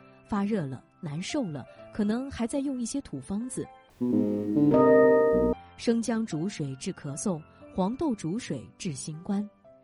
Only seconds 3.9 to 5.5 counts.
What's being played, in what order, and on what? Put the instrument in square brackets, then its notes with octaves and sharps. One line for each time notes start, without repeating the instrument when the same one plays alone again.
[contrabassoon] B2
G#2
D3
[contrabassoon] C3 [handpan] A#4 D#5
[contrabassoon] B1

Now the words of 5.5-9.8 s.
生姜煮水治咳嗽，黄豆煮水治新冠。